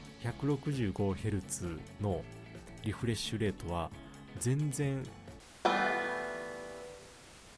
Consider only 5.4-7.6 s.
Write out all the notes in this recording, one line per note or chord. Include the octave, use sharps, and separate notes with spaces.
E3 G3 A3 B3 F4